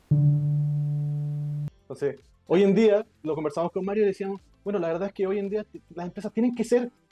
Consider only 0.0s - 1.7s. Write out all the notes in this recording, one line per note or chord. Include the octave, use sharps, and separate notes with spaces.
D3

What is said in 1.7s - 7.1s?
Entonces, hoy en día, lo conversamos con Mario y decíamos, bueno, la verdad es que hoy en día las empresas tienen que ser